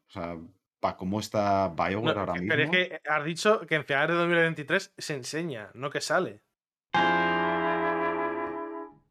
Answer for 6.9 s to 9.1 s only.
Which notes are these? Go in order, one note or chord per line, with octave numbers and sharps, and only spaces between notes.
F2 D4 E4 G#4 A#4 C5 G#5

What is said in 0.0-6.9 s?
O sea, para cómo está BioWare No, ahora mismo. pero es que has dicho que en finales de 2023 se enseña, no que sale.